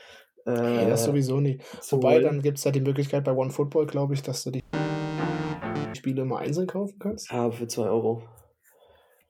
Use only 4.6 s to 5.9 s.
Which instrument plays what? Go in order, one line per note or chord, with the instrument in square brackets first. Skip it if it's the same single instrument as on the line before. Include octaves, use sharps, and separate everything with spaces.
[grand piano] D3 G3 D4 [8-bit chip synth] D#3
[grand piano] F2 D3 F3 A#3 F4
A1 A2 F3 A3
[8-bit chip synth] D3